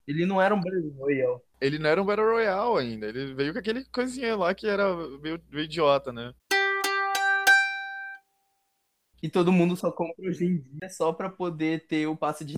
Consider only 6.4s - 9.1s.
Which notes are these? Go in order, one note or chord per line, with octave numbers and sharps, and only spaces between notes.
G4
G4
G5
G5